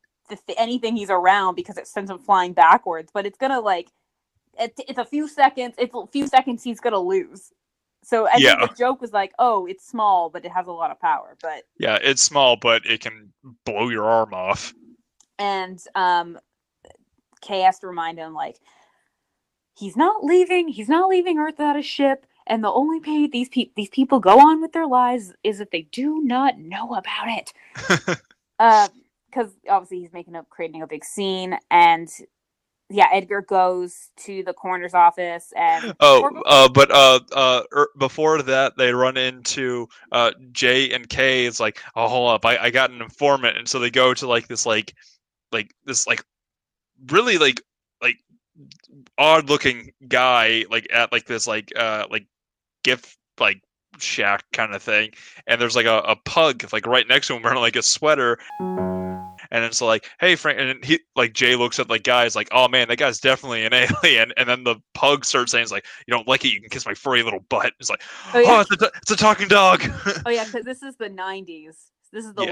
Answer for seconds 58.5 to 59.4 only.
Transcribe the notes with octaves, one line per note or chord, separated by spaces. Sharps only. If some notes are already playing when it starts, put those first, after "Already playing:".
Already playing: G#5
F#3
F#2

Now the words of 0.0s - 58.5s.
the th- anything he's around because it sends him flying backwards, but it's gonna like it, it's a few seconds. It's a few seconds he's gonna lose. So I Yeah. think the joke was like, oh, it's small, but it has a lot of power. But Yeah, it's small, but it can blow your arm off. and um, Kay has to remind him like he's not leaving. He's not leaving Earth without a ship. And the only way these people these people go on with their lives is if they do not know about it. because obviously he's making up creating a big scene and yeah edgar goes to the coroner's office and Oh, uh, but uh, uh, er, before that, they run into uh, J and K. It's like, oh, hold up, I, I got an informant, and so they go to like this like, like this like, really like like odd looking guy like at like this like uh like gift like shack kind of thing. And there's like a, a pug like right next to him wearing like a sweater.